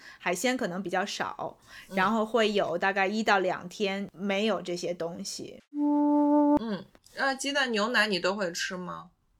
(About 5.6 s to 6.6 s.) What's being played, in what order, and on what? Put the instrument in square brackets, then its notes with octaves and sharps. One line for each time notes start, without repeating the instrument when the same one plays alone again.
[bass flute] D4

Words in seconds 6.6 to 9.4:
嗯，呃，鸡蛋、牛奶你都会吃吗？